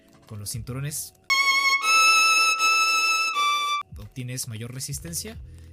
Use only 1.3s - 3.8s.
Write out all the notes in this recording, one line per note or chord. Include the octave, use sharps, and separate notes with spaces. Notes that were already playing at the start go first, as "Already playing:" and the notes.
Already playing: C#6
E6
E6
D6